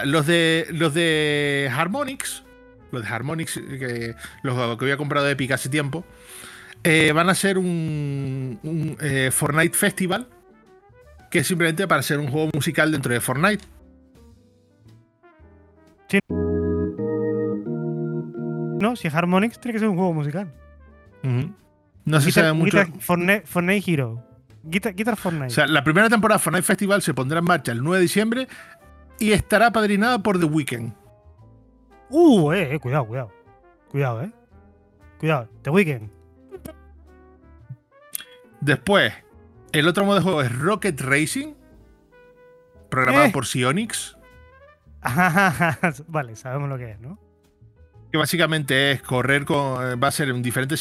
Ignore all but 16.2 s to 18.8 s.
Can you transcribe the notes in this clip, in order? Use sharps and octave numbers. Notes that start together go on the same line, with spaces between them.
F2 F3 B3 D#4 G#4
A#2 G#3 D#4 A#4
D#3 A#3 F4
D#3 A#3 F4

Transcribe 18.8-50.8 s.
¿no? Si es Harmonix, tiene que ser un juego musical. No se Guitar- sabe mucho. Guitar- Fortnite, Fortnite Hero. Guitar, Guitar Fortnite. O sea, la primera temporada de Fortnite Festival se pondrá en marcha el 9 de diciembre y estará padrinada por The Weeknd. uh, eh, eh, cuidado, cuidado. Cuidado, eh. Cuidado. The Weeknd. Después, el otro modo de juego es Rocket Racing, programado Eh. por Sionix, vale, sabemos lo que es, ¿no? que básicamente es correr con. eh, va a ser en diferentes